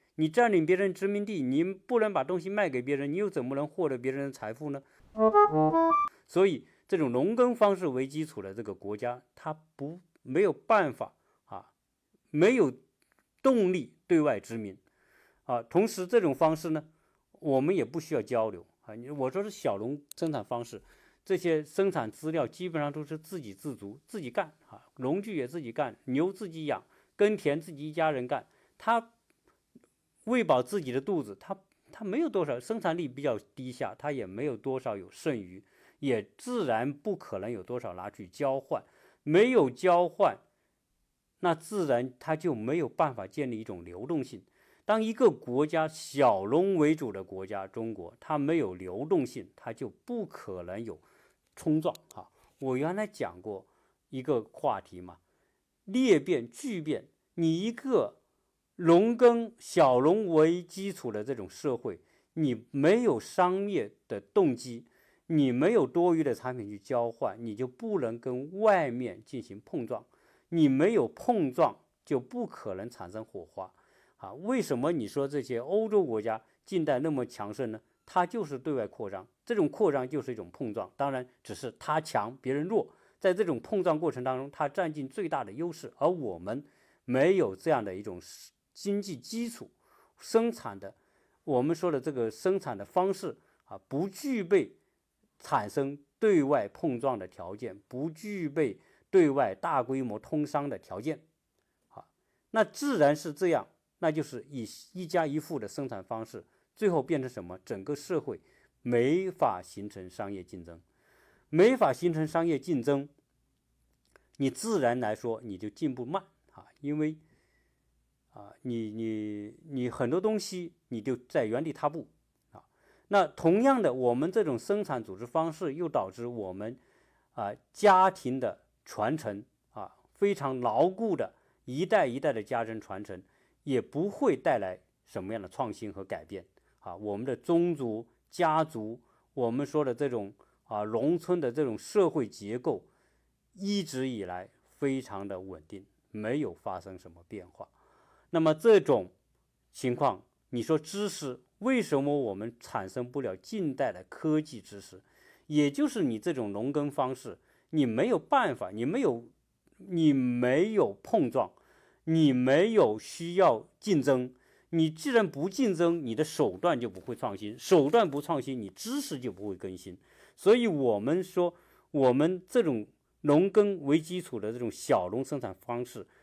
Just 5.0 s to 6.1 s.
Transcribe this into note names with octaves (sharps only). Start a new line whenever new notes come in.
A3
G#4
D#3
E4
D6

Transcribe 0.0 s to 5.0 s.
你占领别人殖民地，你不能把东西卖给别人，你又怎么能获得别人的财富呢？